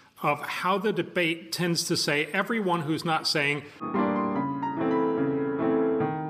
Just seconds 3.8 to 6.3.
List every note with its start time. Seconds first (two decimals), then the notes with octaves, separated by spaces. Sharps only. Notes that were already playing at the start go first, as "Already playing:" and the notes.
Already playing: E3 G3 A#3 D4 C#6 D#6
3.94 G3 A#3 D4 C6
4.16 C6
4.35 C#3 B5
4.62 A#5
4.77 E3 A3 C4
4.91 B5
5.17 C#3
5.59 E3 A3 C4
6.00 D#3